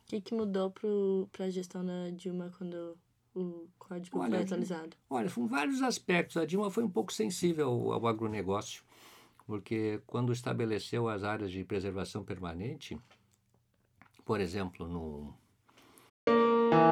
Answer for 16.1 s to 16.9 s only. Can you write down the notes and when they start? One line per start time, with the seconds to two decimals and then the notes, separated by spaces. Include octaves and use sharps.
16.27 A#3
16.72 E3